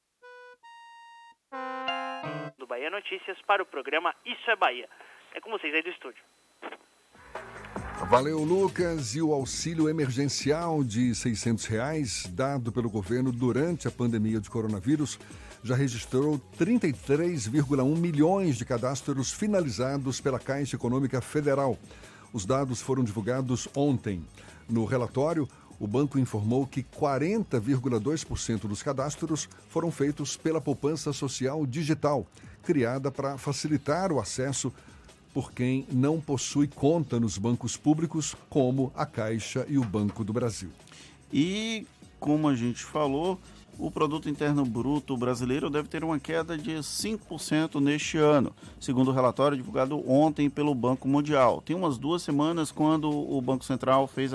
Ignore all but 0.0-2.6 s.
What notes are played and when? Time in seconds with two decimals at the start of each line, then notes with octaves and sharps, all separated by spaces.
0.23 B4
0.64 A#5
1.53 C4 B4
1.88 F5 G#5
2.23 D3 D#3 D#4 C5 E5